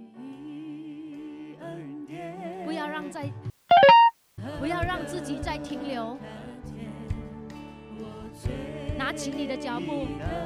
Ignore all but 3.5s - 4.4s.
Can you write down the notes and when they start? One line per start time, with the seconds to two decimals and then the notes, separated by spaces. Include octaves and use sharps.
3.71 F5
3.77 G5
3.83 C#5
3.89 A#5